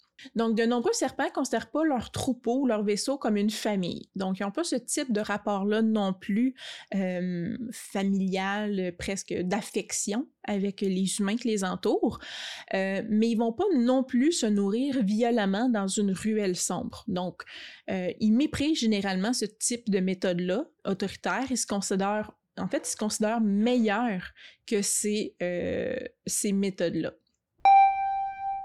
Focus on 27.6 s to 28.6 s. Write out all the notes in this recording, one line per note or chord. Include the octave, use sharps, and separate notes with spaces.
G5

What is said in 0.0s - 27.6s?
Donc, de nombreux serpents ne considèrent pas leur troupeau, leur vaisseau comme une famille. Donc, ils n'ont pas ce type de rapport-là non plus euh, familial, presque d'affection avec les humains qui les entourent, euh, mais ils vont pas non plus se nourrir violemment dans une ruelle sombre. Donc, euh, ils méprisent généralement ce type de méthode-là, autoritaire, ils se considèrent en fait, ils se considèrent meilleurs que ces, euh, ces méthodes-là.